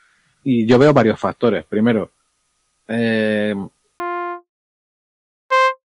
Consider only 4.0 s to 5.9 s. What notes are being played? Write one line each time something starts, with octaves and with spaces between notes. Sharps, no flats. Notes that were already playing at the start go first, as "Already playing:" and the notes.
Already playing: F4
C5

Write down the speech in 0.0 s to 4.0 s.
Y yo veo varios factores. Primero, eh,